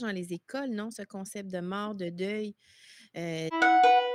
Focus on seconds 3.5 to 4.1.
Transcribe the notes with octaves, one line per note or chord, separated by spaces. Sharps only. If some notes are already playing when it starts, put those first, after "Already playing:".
Already playing: E4
F#5
B4